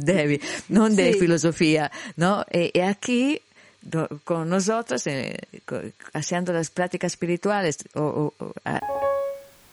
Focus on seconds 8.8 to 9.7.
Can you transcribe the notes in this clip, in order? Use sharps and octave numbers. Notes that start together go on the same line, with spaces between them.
G#5
C#5
G#5
C#5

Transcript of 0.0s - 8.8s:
Debbie? No de filosofía, ¿no? Y, aquí, con nosotros, eh, haciendo las prácticas espirituales, o,